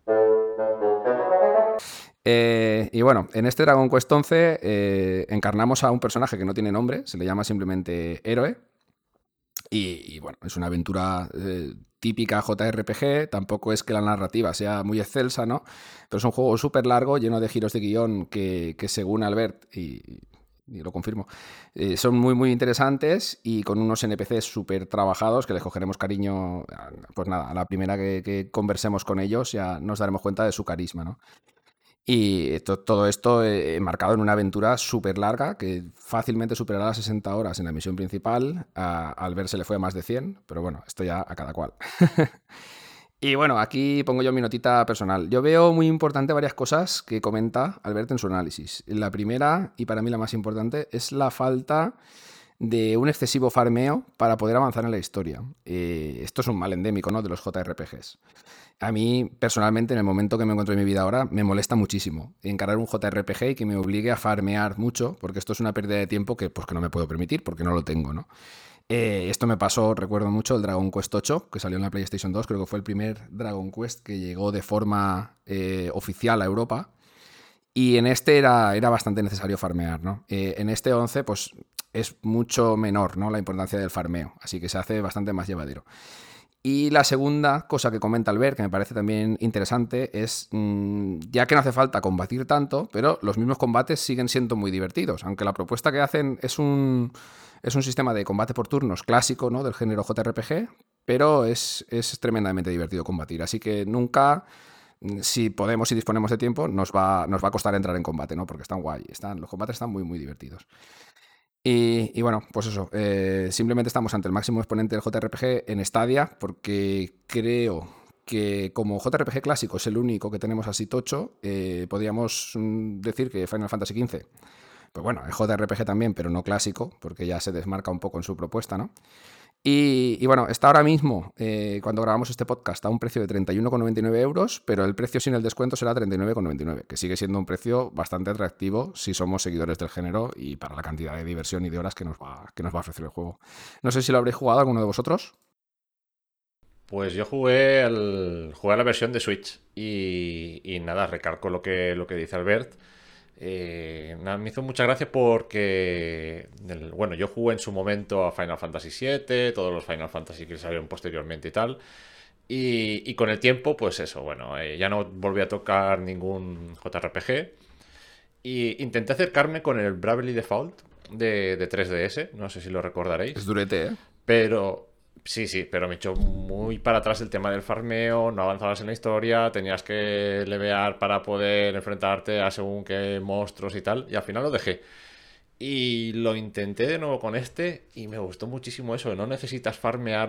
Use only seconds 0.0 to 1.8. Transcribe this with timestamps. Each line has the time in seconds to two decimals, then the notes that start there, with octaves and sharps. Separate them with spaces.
0.08 A2
0.57 A2
0.81 G#2
1.05 B2
1.17 F#3
1.30 F#3
1.42 G#3
1.54 A3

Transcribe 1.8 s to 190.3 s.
Eh, y bueno, en este Dragon Quest 11 eh, encarnamos a un personaje que no tiene nombre, se le llama simplemente Héroe. Y, bueno, es una aventura eh, típica JRPG, tampoco es que la narrativa sea muy excelsa, ¿no? Pero es un juego súper largo, lleno de giros de guion que, según Albert, y, lo confirmo, son muy, muy interesantes y con unos NPCs súper trabajados que les cogeremos cariño, pues nada, a la primera que, que conversemos con ellos ya nos daremos cuenta de su carisma, ¿no? Y todo esto eh, marcado en una aventura súper larga que fácilmente superará las 60 horas en la misión principal. Al ver se le fue a más de 100, pero bueno, esto ya a cada cual. y bueno, aquí pongo yo mi notita personal. Yo veo muy importante varias cosas que comenta Albert en su análisis. La primera, y para mí la más importante, es la falta de un excesivo farmeo para poder avanzar en la historia. Eh, esto es un mal endémico ¿no? de los JRPGs. A mí, personalmente, en el momento que me encuentro en mi vida ahora, me molesta muchísimo encarar un JRPG y que me obligue a farmear mucho, porque esto es una pérdida de tiempo que, pues, que no me puedo permitir, porque no lo tengo, ¿no? Eh, esto me pasó, recuerdo mucho, el Dragon Quest 8, que salió en la PlayStation 2, creo que fue el primer Dragon Quest que llegó de forma eh, oficial a Europa. Y en este era, era bastante necesario farmear, ¿no? En este 11, pues es mucho menor, ¿no? La importancia del farmeo, así que se hace bastante más llevadero. Y la segunda cosa que comenta Albert, que me parece también interesante, es mmm, ya que no hace falta combatir tanto, pero los mismos combates siguen siendo muy divertidos, aunque la propuesta que hacen es un, es un sistema de combate por turnos clásico ¿no? del género JRPG, pero es, es tremendamente divertido combatir, así que nunca si podemos y disponemos de tiempo, nos va, nos va a costar entrar en combate, ¿no? Porque están guay, están, los combates están muy, muy divertidos. Y, bueno, pues eso, eh, simplemente estamos ante el máximo exponente del JRPG en Stadia, porque creo que como JRPG clásico es el único que tenemos así tocho, eh, podríamos mm, decir que Final Fantasy XV. Pues bueno, es JRPG también, pero no clásico, porque ya se desmarca un poco en su propuesta, ¿no? Y, bueno, está ahora mismo, eh, cuando grabamos este podcast, a un precio de 31,99 euros, pero el precio sin el descuento será 39,99, que sigue siendo un precio bastante atractivo si somos seguidores del género y para la cantidad de diversión y de horas que nos va, que nos va a ofrecer el juego. No sé si lo habréis jugado alguno de vosotros. Pues yo jugué, jugué la versión de Switch y, y nada, recargo lo que, lo que dice Albert. Eh, me hizo mucha gracia porque, bueno, yo jugué en su momento a Final Fantasy VII, todos los Final Fantasy que salieron posteriormente y tal. Y, con el tiempo, pues eso, bueno, eh, ya no volví a tocar ningún JRPG. Y intenté acercarme con el Bravely Default de, de 3DS, no sé si lo recordaréis. Es durete, ¿eh? Pero, Sí, sí, pero me echó muy para atrás el tema del farmeo, no avanzabas en la historia, tenías que levear para poder enfrentarte a según qué monstruos y tal, y al final lo dejé. Y lo intenté de nuevo con este y me gustó muchísimo eso, no necesitas farmear,